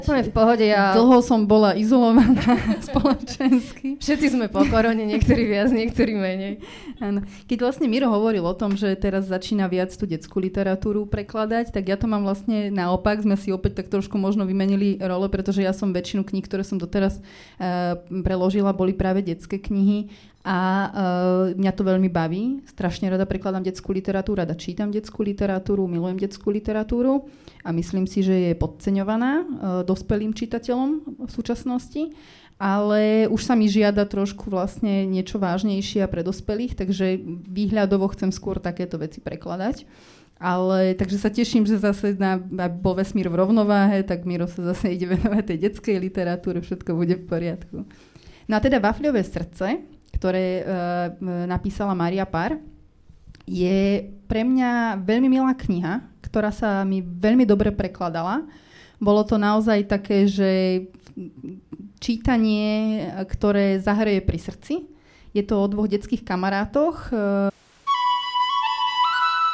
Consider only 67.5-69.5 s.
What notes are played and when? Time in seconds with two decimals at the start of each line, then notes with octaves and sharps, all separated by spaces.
67.87 C#6
67.94 B5
68.21 B5
68.39 B5
68.49 C#6
68.62 A5
68.67 B5
68.86 B5
69.04 E6
69.13 F#6
69.21 E6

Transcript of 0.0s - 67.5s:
Úplne v pohode. Ja... Dlho som bola izolovaná spoločensky. Všetci sme po korone, niektorí viac, niektorí menej. Áno. Keď vlastne Miro hovoril o tom, že teraz začína viac tú detskú literatúru prekladať, tak ja to mám vlastne naopak. Sme si opäť tak trošku možno vymenili role, pretože ja som väčšinu kníh, ktoré som doteraz uh, preložila, boli práve detské knihy a uh, mňa to veľmi baví. Strašne rada prekladám detskú literatúru, rada čítam detskú literatúru, milujem detskú literatúru a myslím si, že je podceňovaná uh, dospelým čitateľom v súčasnosti. Ale už sa mi žiada trošku vlastne niečo vážnejšie pre dospelých, takže výhľadovo chcem skôr takéto veci prekladať. Ale takže sa teším, že zase na, bol vesmír v rovnováhe, tak Miro sa zase ide venovať tej detskej literatúre, všetko bude v poriadku. No a teda Wafľové srdce, ktoré uh, napísala Maria Par, je pre mňa veľmi milá kniha, ktorá sa mi veľmi dobre prekladala. Bolo to naozaj také, že čítanie, ktoré zahreje pri srdci. Je to o dvoch detských kamarátoch,